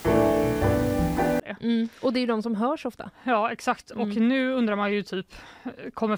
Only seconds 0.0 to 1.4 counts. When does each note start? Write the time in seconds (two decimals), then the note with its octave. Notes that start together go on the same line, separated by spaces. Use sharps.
0.05 A2 E3 A3 D4
0.24 D3
0.43 B2
0.61 G2 B3 D4 G4 D5
0.80 G2
0.98 E3
1.17 B3 D4 G4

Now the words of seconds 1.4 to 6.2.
det. Mm. Och det är ju de som hörs ofta. Ja, exakt. Och Mm. nu undrar man ju typ, kommer